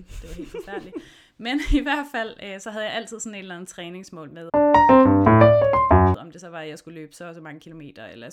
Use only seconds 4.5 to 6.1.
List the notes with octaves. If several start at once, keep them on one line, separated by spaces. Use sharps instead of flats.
D4
A#5
C4
G2
A2
D5
C#5
C6
F#2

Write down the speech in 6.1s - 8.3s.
om det så var, at jeg skulle løbe så og så mange kilometer, eller jeg